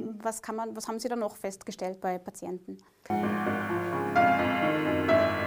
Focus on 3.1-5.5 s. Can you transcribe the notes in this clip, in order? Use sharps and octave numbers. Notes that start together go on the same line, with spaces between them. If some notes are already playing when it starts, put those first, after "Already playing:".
Already playing: G#2 F3 F#5
G#1
G#1
F3
C#3
F2 F5
F2
D#3
F#2
G#1 E5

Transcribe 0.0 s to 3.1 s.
was, kann man, was haben Sie da noch festgestellt bei Patienten?